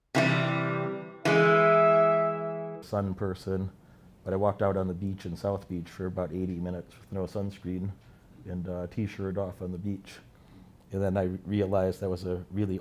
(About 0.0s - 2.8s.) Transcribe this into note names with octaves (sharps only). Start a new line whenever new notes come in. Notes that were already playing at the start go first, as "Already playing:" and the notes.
C3 E3 G3
E3 G#3 E5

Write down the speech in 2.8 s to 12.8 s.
sun person, but I walked out on the beach in South Beach for about 80 minutes with no sunscreen and a t-shirt off on the beach. And then I realized that was a really